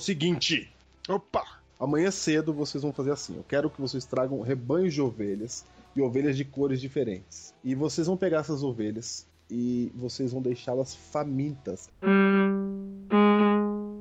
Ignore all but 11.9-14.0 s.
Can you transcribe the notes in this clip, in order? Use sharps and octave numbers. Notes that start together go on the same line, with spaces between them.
G3
G#3